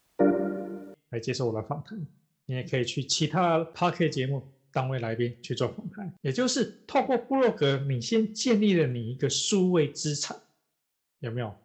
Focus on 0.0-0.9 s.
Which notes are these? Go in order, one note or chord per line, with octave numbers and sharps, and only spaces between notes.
G3 D4 F4 A#4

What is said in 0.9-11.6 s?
来接受我的访谈，你也可以去其他 Podcast 节目当位来宾去做访谈，也就是透过部落格，你先建立了你一个数位资产，有没有？